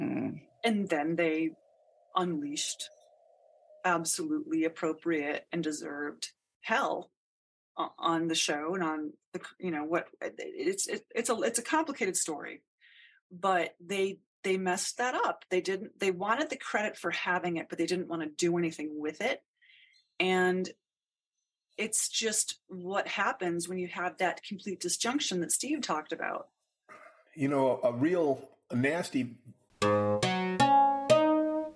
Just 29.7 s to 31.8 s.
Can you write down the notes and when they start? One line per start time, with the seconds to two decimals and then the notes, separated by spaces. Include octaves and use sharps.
29.82 G#2
30.23 F#3
30.60 C#4
31.10 D#4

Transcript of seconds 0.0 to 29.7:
And then they unleashed absolutely appropriate and deserved hell on the show and on the you know what it's it, it's a it's a complicated story. But they they messed that up. They didn't they wanted the credit for having it but they didn't want to do anything with it. And it's just what happens when you have that complete disjunction that steve talked about. You know, a real nasty